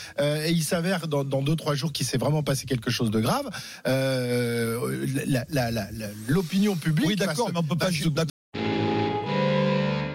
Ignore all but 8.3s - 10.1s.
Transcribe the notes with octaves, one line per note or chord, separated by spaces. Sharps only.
A1 G#2 G3 G#4
D2 D3 G3 B4 C5